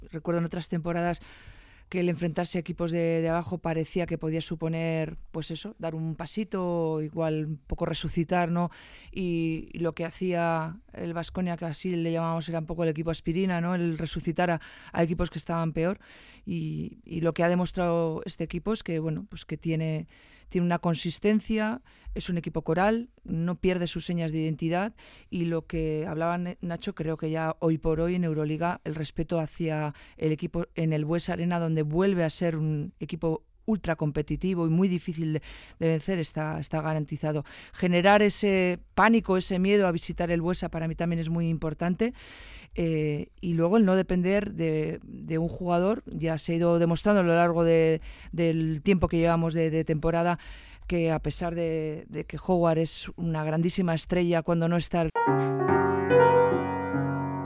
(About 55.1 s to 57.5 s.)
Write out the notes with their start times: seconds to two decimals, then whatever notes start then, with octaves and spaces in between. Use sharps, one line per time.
55.15 A#4
55.26 C#3 G4
55.59 F#4
55.68 F#2 G4
56.10 C#3 B4
56.20 A#4
56.29 B4
56.52 F#2
56.93 C#3